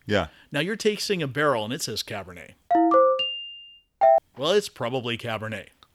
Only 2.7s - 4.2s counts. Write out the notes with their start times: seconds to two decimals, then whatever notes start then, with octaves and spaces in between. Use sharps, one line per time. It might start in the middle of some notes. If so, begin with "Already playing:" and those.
2.71 E4 F5
2.91 C5 D6
3.19 F7
4.01 E5 G5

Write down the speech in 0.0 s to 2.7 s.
yeah Now you're tasting a barrel and it says Cabernet.